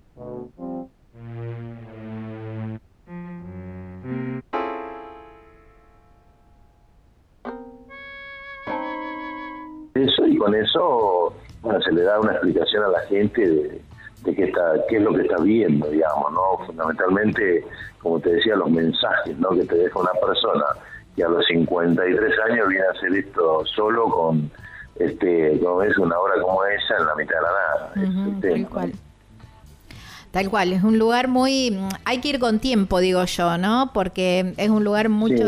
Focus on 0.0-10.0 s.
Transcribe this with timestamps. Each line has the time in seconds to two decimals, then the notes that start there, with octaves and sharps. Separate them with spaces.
0.16 D2 B2
0.58 F3 G3 C4
1.11 A#2
1.73 A2
3.07 F3
3.42 F#2
4.05 C3 A#3
4.53 C4 C#4 E4 F4 G#4 A4
7.45 B3 C4 A#4
7.90 C#5
8.67 C4 C#4 D#4 A5 B5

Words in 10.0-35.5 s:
eso y con eso bueno, se le da una explicación a la gente de, qué, está, qué es lo que está viendo, digamos, ¿no? Fundamentalmente, como te decía, los mensajes ¿no? que te deja una persona que a los 53 años viene a hacer esto solo con, este como es una obra como esa en la mitad de la nada. tal cual. Tal cual, es un lugar muy... Hay que ir con tiempo, digo yo, ¿no? Porque es un lugar mucho